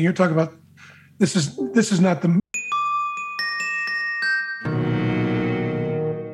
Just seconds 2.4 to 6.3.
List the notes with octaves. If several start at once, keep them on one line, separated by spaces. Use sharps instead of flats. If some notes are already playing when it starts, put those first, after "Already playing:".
D#7
D6
D#7
A#6
E7
A#6
G6
B1 A#2 D#3 F#3